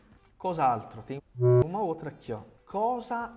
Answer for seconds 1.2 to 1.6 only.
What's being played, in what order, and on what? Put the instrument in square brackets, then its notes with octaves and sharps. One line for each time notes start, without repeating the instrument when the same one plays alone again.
[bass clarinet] B2